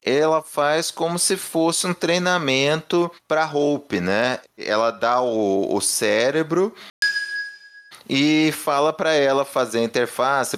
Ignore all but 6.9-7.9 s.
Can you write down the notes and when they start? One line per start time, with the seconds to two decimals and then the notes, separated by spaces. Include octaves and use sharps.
7.02 G#6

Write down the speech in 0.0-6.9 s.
ela faz como se fosse um treinamento para Hope, né? Ela dá o, o cérebro